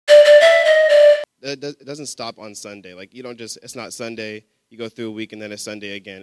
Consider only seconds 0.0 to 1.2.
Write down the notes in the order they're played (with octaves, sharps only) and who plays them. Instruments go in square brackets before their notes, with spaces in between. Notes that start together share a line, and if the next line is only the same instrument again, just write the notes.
[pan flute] D5
D5
E5
D#5
D5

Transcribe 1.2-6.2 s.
it doesn't stop on Sunday. Like you don't just it's not Sunday. You go through a week and then it's Sunday again.